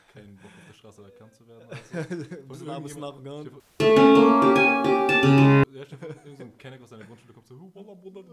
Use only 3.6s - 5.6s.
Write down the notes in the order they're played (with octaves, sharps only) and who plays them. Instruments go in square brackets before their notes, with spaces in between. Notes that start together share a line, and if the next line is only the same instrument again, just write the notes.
[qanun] A3
C#4
A#3
G4
G#5
G4
A5
C#3
G#3